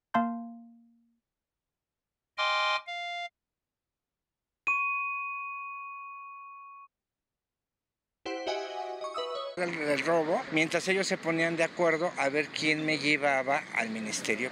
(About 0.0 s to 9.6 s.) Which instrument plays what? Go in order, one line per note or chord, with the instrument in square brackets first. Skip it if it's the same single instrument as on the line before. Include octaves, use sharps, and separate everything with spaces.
[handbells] A#3 F5 A5 C6 G6
[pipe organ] D#5 G5 G#5 C6 D6 F6
F5
[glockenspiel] C#6 D#7
[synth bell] E4 G4 C5 F#5
F#4 G4 D#5 E5 F#5 G#5
D#5 C#6
B4 E5 D#6 E6
C#5